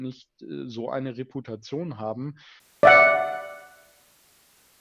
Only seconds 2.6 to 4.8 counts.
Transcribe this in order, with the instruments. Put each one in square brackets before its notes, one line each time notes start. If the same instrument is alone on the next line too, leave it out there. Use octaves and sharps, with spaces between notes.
[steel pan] D5 E5 F#5